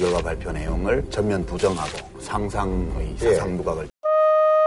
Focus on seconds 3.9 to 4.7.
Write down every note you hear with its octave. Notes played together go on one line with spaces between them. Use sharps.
D#5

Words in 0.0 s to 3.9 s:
결과 발표 내용을 전면 부정하고 상상의 예. 사상 누각을